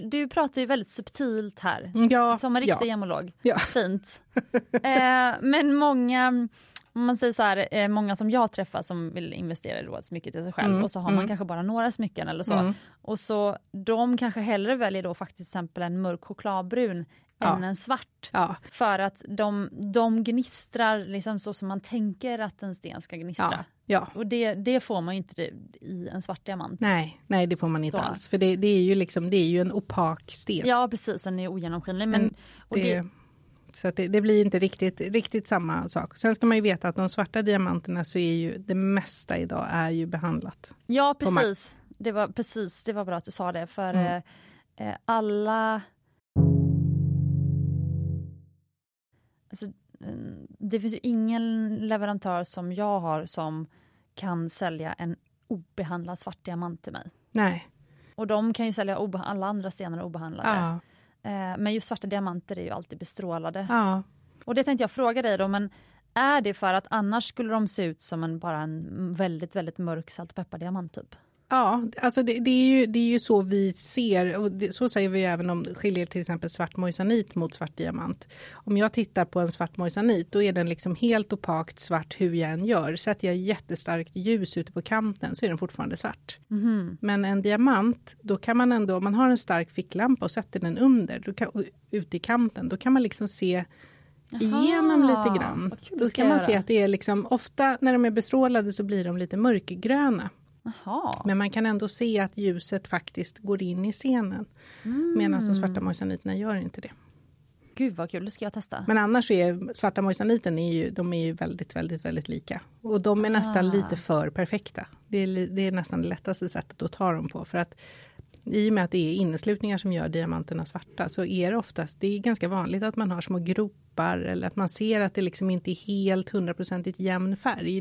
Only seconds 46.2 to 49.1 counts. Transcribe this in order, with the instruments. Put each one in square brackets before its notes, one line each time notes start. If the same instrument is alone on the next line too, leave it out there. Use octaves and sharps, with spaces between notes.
[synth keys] F#2 C#3 E3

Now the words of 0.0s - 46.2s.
du pratar ju väldigt subtilt här. Ja, som en riktig ja. gemolog. Ja. Fint. uh, men många, om man säger så här, eh, många som jag träffar som vill investera i ett smycke till sig själv mm. och så har man mm. kanske bara några smycken eller så. Mm. Och så de kanske hellre väljer då faktiskt till exempel en mörk chokladbrun ja. än en svart. Ja. För att de, de gnistrar liksom så som man tänker att en sten ska gnistra. Ja. Ja. Och det, det får man ju inte i en svart diamant. Nej, nej det får man inte så. alls. För det, det, är ju liksom, det är ju en opak sten. Ja precis, den är ogenomskinlig. Men, det, det, så det, det, blir inte riktigt, riktigt samma sak. Sen ska man ju veta att de svarta diamanterna så är ju det mesta idag är ju behandlat. Ja precis, det var, precis, det var bra att du sa det. För mm. eh, alla,